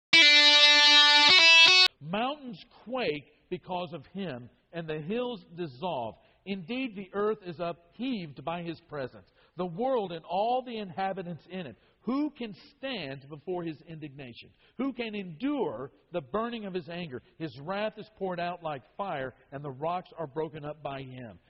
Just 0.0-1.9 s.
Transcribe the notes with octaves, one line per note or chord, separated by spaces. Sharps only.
E4
D4
F#4
E4
F#4